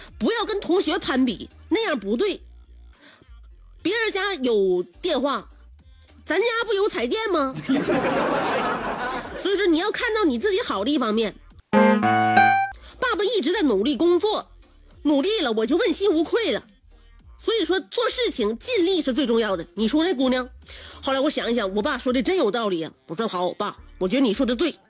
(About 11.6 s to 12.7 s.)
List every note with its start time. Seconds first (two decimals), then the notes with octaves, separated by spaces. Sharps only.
11.73 G#3 A#3 C5 A5
12.03 A2 F#5
12.37 G5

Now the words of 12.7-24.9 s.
爸爸一直在努力工作，努力了我就问心无愧了。所以说做事情尽力是最重要的。你说那姑娘？后来我想一想，我爸说的真有道理啊。我说好，爸，我觉得你说的对。